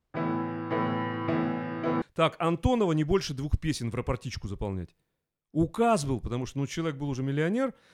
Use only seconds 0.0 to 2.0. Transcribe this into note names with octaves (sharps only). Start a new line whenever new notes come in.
A2 E3 B3 E4
A2 E3 B3 E4
A2 E3 B3 E4
A2 E3 B3 E4